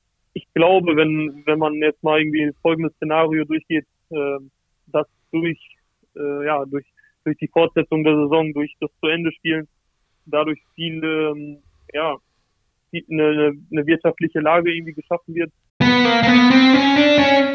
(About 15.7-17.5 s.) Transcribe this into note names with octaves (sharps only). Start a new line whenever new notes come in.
B3
A#3
A#3
B3
C4
C#4
D4
C#4